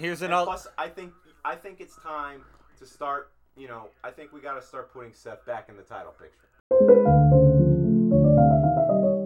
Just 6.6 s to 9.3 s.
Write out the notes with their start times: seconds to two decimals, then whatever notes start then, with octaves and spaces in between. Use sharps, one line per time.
6.71 C5
6.80 G#3
6.88 B4
7.05 D2 F5
7.31 C#3 C5
7.59 F3
7.84 A3
8.11 D2 C#5
8.24 D5
8.36 C3 F5
8.50 E5
8.63 D#3 F5
8.77 E5
8.89 G3 D#5
9.03 C#5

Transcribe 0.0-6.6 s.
here's And another- Plus, I think I think it's time to start. You know, I think we got to start putting Seth back in the title picture.